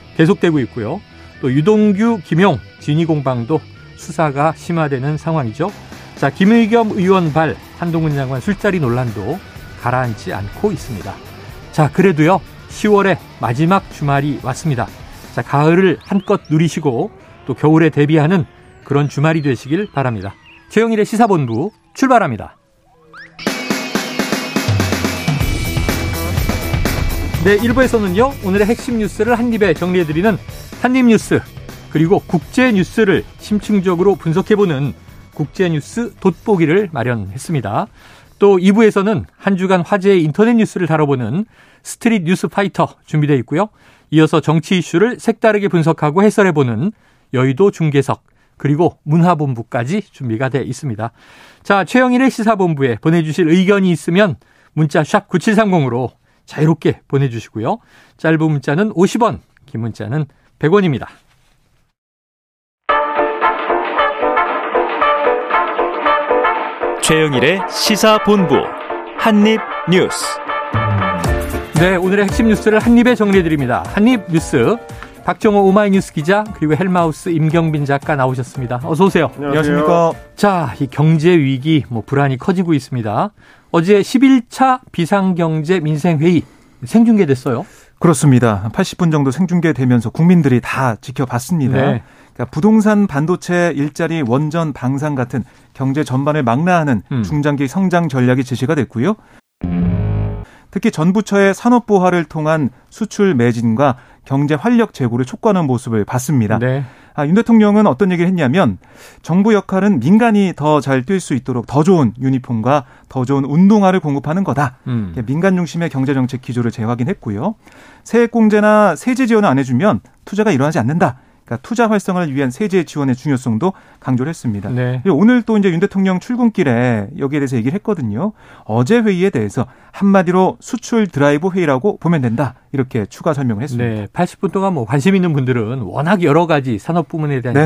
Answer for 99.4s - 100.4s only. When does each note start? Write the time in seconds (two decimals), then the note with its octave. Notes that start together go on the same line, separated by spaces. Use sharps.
99.64 F2
99.82 G#1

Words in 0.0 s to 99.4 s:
계속되고 있고요. 또 유동규, 김용, 진위 공방도 수사가 심화되는 상황이죠. 자, 김의겸 의원 발 한동훈 장관 술자리 논란도 가라앉지 않고 있습니다. 자, 그래도요. 10월의 마지막 주말이 왔습니다. 자, 가을을 한껏 누리시고 또 겨울에 대비하는 그런 주말이 되시길 바랍니다. 최영일의 시사본부 출발합니다. 네, 1부에서는요, 오늘의 핵심 뉴스를 한입에 정리해드리는 한입뉴스, 그리고 국제뉴스를 심층적으로 분석해보는 국제뉴스 돋보기를 마련했습니다. 또 2부에서는 한 주간 화제의 인터넷 뉴스를 다뤄보는 스트릿 뉴스 파이터 준비되어 있고요. 이어서 정치 이슈를 색다르게 분석하고 해설해보는 여의도 중계석 그리고 문화본부까지 준비가 돼 있습니다. 자, 최영일의 시사본부에 보내주실 의견이 있으면 문자 샵 9730으로 자유롭게 보내주시고요. 짧은 문자는 50원, 긴 문자는 100원입니다. 최영일의 시사본부 한입뉴스 네, 오늘의 핵심 뉴스를 한입에 정리해드립니다. 한입 뉴스. 박정호 오마이뉴스 기자 그리고 헬마우스 임경빈 작가 나오셨습니다. 어서 오세요. 안녕하십니까. 자, 이 경제 위기 뭐 불안이 커지고 있습니다. 어제 11차 비상경제 민생회의 생중계됐어요. 그렇습니다. 80분 정도 생중계되면서 국민들이 다 지켜봤습니다. 네. 그러니까 부동산, 반도체, 일자리, 원전, 방산 같은 경제 전반을 망라하는 음. 중장기 성장 전략이 제시가 됐고요.